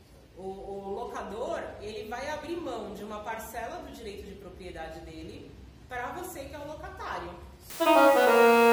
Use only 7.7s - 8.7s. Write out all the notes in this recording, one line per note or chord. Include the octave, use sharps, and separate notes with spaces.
E4
D#4
C#4
B3
A#3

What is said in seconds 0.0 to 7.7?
O, o locador, ele vai abrir mão de uma parcela do direito de propriedade dele para você que é o locatário.